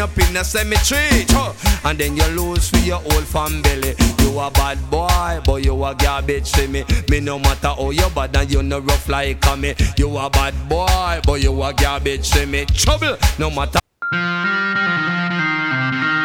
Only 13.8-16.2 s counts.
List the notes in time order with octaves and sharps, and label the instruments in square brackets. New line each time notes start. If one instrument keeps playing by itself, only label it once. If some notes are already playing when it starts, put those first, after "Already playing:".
[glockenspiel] F6
[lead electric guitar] F3 [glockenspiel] G6
[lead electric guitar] G3 [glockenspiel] F6 A#6
[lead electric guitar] G3 [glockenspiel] F6 A#6
[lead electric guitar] F3
D#3
F3
F3
[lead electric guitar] D#3 [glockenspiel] G6 C7
[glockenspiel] F6
[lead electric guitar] C3 [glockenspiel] G6
[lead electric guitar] C3
[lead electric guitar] D#3 [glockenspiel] F6 A#6